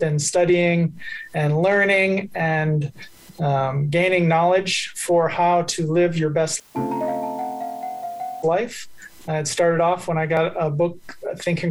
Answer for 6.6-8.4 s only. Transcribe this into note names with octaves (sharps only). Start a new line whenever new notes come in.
C#3 A3 C4 F4 A5
A#5
D#5
F5
A5
F#5
F5
F#5
F5
F#5